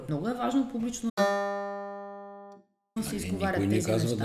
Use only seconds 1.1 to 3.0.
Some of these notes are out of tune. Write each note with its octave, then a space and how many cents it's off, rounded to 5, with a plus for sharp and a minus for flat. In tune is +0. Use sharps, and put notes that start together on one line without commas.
G3 +40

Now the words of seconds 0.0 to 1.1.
много е важно публично